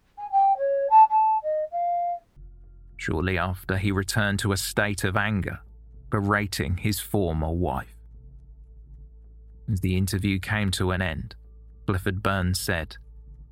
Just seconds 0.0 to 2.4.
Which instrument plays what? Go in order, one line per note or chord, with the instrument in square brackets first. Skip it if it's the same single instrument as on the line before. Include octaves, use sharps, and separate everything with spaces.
[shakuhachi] G#5
G5
C#5
A5
A5
D#5
F5